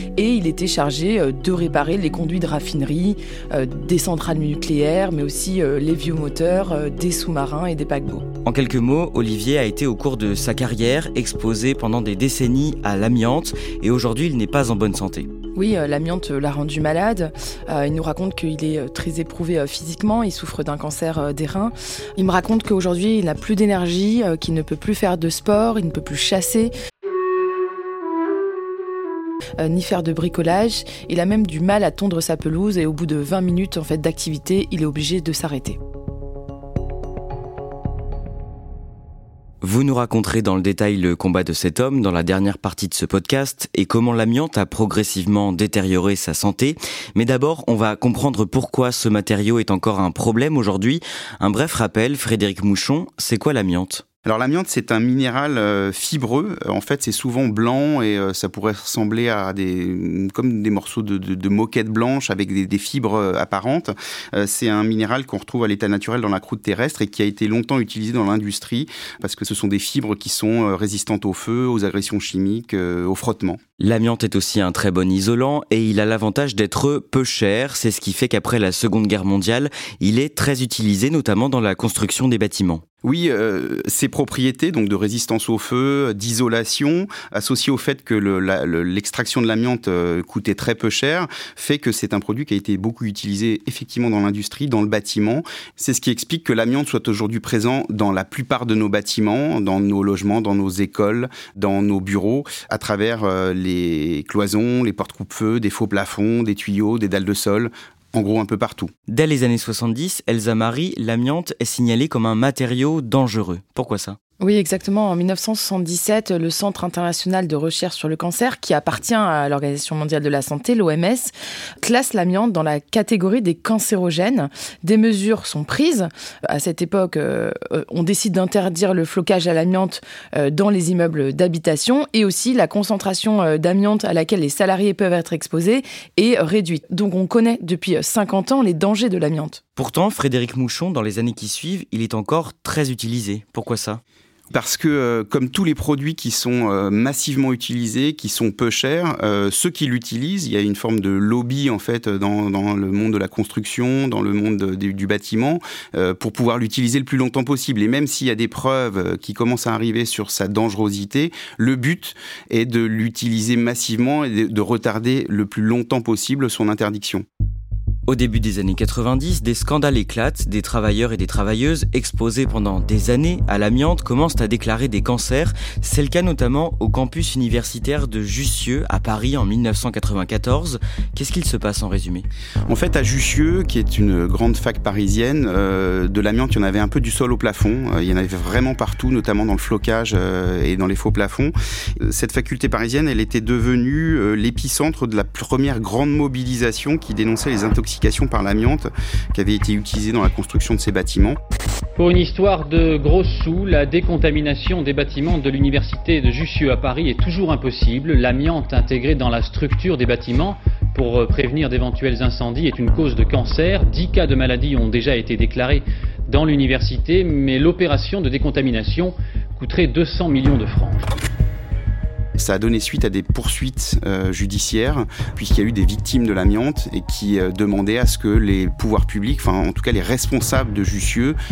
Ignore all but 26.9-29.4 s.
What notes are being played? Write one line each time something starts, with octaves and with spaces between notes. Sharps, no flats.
G4
F#4
F#4
E4
G4
F#4
G4
F#4
F#4
E4
E4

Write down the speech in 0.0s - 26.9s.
et il était chargé de réparer les conduits de raffinerie, des centrales nucléaires, mais aussi les vieux moteurs, des sous-marins et des paquebots. En quelques mots, Olivier a été au cours de sa carrière exposé pendant des décennies à l'amiante et aujourd'hui il n'est pas en bonne santé. Oui, euh, l'amiante l'a rendu malade. Euh, il nous raconte qu'il est euh, très éprouvé physiquement, il souffre d'un cancer des reins. Il me raconte qu'aujourd'hui il n'a plus d'énergie, qu'il ne peut plus faire de sport, il ne peut plus chasser,